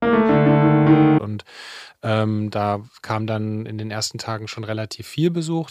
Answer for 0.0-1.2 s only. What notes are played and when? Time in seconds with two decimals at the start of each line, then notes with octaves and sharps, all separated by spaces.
0.02 A#3
0.13 A3
0.29 D3
0.46 D3
0.62 D#3
0.87 D#3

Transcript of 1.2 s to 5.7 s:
Und ähm, da kam dann in den ersten Tagen schon relativ viel Besuch.